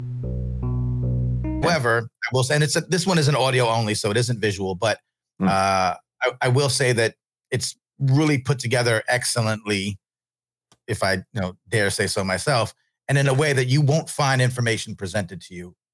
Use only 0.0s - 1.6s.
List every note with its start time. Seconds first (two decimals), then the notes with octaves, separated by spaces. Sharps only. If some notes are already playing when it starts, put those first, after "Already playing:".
Already playing: B2
0.24 B1
0.63 B2
1.04 B1
1.44 D#4